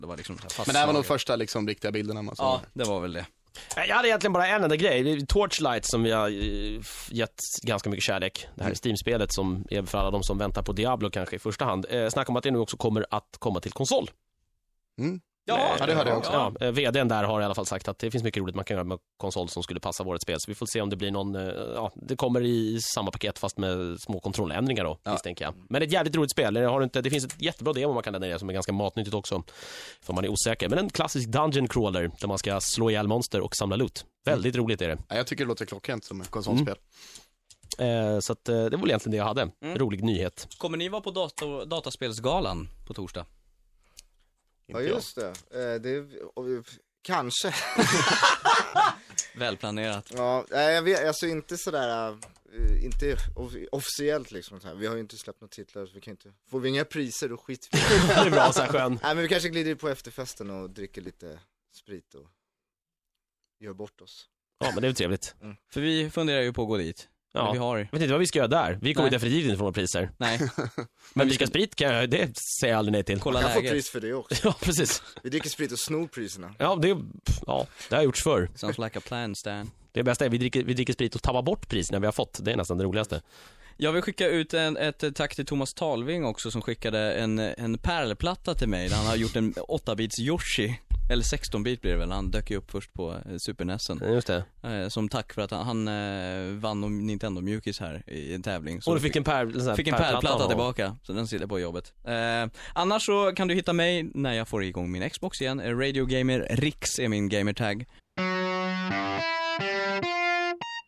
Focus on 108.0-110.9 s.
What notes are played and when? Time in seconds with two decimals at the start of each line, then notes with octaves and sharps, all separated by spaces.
108.18 F#3
108.91 G2
109.18 E4
109.60 G3
110.03 F4
110.62 A#5